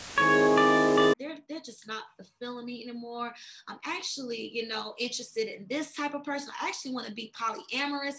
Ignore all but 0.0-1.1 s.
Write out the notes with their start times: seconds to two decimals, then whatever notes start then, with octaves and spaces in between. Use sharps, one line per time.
0.18 D#3 G#3 C4 E4 G#4 C#5
0.57 D5
0.98 D5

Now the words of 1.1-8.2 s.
They're they're just not fulfilling me anymore. I'm actually you know interested in this type of person. I actually want to be polyamorous.